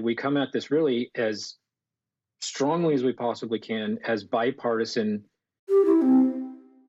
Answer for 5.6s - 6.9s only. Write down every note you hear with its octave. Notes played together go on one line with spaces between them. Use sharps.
G4
E4
C4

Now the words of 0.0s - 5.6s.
we come at this really as strongly as we possibly can, as bipartisan,